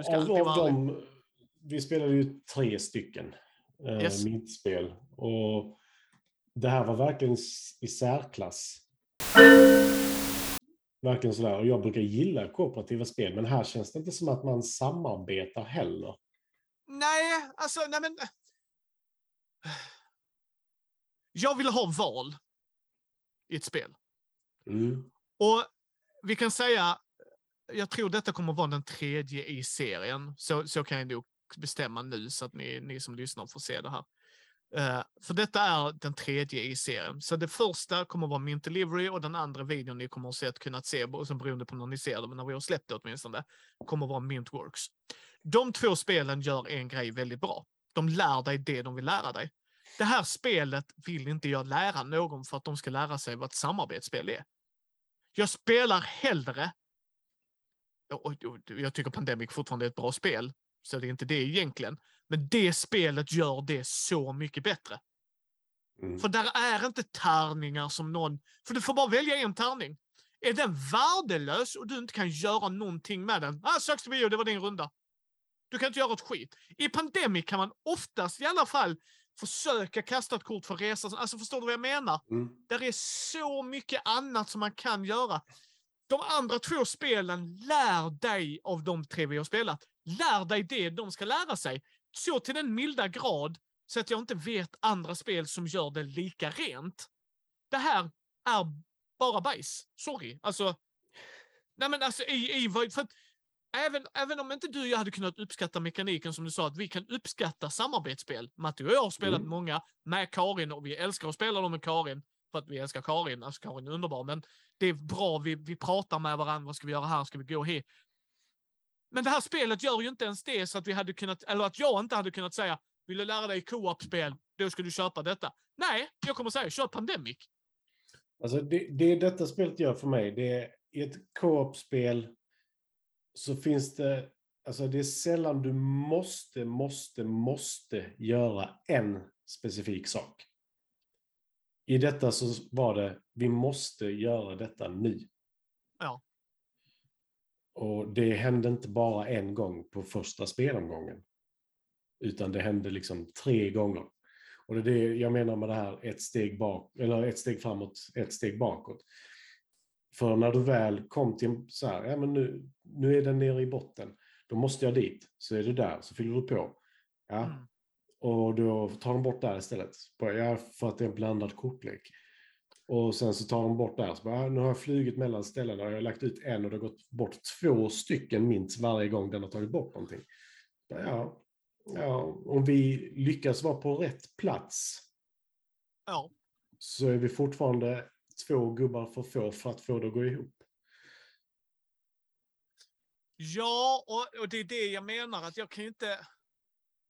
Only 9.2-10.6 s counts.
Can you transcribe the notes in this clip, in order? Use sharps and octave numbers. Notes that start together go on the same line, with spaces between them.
G#3 C#4 A#4 C5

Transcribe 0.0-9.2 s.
Du ska av, alltid vara ärlig. dem, vi spelade ju tre stycken eh, Yes. mittspel. Och det här var verkligen i särklass.